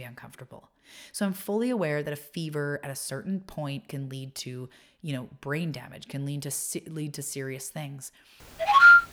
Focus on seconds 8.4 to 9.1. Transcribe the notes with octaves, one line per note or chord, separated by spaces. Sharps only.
E5
G#5
C#6
F6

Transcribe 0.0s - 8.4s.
uncomfortable. So I'm fully aware that a fever at a certain point can lead to, you know, brain damage, can lead to lead to serious things.